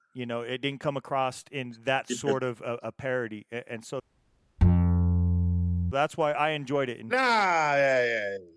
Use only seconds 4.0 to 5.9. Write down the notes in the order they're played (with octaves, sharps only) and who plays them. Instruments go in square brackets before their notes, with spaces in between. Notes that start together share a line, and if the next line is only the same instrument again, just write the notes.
[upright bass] F2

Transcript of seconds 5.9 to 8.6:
that's why I enjoyed it. Nah, yeah, yeah.